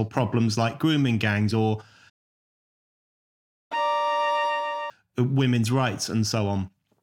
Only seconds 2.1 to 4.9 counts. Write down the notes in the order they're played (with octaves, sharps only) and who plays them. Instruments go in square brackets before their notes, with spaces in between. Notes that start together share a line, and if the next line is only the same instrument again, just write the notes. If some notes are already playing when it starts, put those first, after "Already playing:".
[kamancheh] D5 A#5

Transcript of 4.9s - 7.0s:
women's rights and so on.